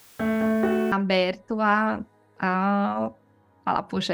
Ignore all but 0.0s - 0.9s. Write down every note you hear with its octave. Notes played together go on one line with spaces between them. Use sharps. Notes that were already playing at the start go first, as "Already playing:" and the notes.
A3
A3
F#4